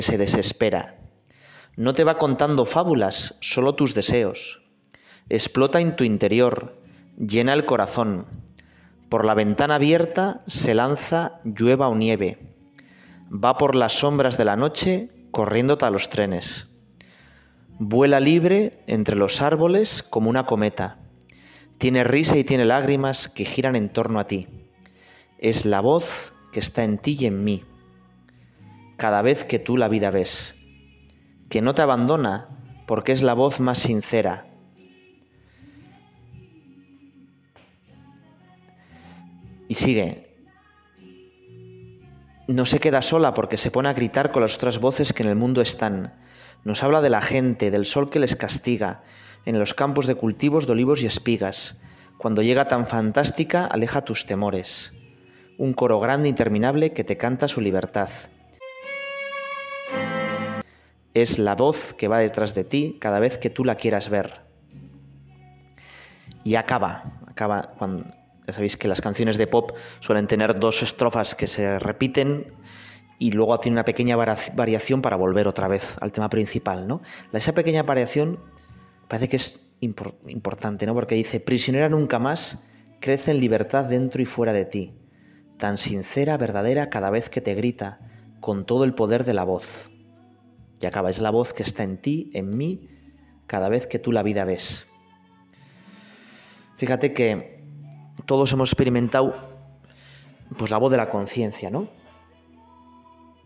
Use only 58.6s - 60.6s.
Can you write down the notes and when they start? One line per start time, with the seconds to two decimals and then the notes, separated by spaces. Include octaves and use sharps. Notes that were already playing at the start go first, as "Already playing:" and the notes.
Already playing: C5
58.80 C#5
59.89 G#2 E3 A3 C4 C5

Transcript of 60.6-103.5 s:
Es la voz que va detrás de ti cada vez que tú la quieras ver. Y acaba, acaba cuando ya sabéis que las canciones de pop suelen tener dos estrofas que se repiten y luego tiene una pequeña variación para volver otra vez al tema principal, ¿no? Esa pequeña variación parece que es importante, ¿no? Porque dice, prisionera nunca más, crece en libertad dentro y fuera de ti, tan sincera, verdadera cada vez que te grita, con todo el poder de la voz. Y acaba, es la voz que está en ti, en mí, cada vez que tú la vida ves. Fíjate que todos hemos experimentado pues la voz de la conciencia, ¿no?